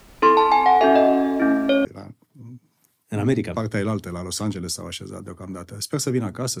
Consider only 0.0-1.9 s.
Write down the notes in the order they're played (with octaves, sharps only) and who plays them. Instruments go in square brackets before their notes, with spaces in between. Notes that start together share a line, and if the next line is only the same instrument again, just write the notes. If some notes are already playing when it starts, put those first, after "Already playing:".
[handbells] C4 E4 A4 C6
A5
G#5
F#5
C#4 F#4 A4 E5
D#5
A3 C#4 E4
C#5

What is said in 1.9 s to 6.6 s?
era În America. partea elaltă, la Los Angeles s-au așezat deocamdată. Sper să vină acasă,